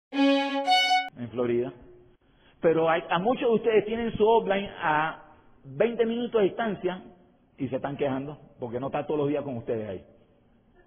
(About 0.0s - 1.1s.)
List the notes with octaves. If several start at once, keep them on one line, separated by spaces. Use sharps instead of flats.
C#4
F#5